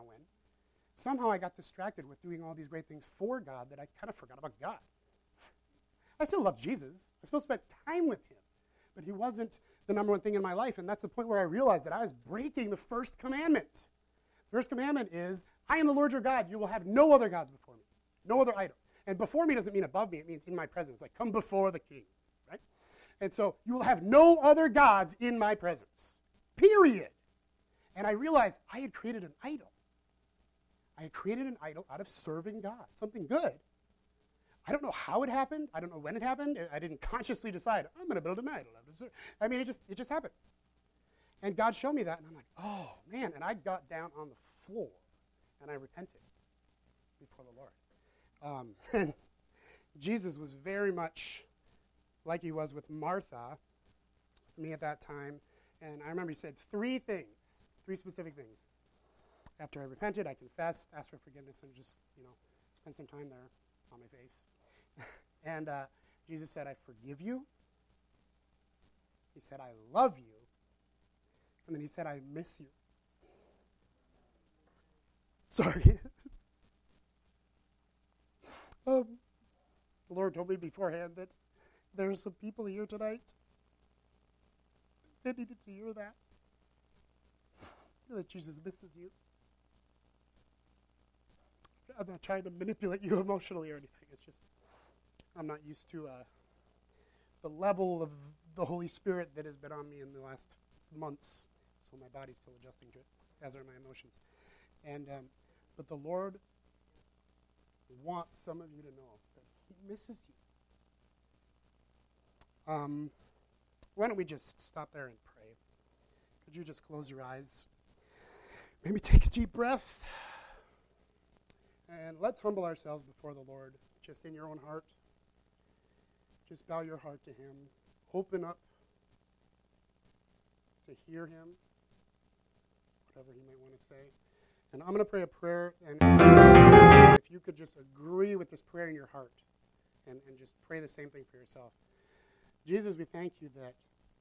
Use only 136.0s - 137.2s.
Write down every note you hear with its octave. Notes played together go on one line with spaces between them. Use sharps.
F2
E3 G3 F4
C2 G4
A#2 F3 C4
E2 G#4
C#3 G3 C#4 G4